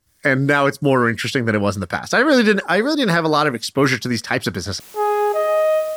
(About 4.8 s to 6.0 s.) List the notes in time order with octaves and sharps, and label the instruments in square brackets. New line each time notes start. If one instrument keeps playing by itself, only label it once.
[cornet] G#4
D#5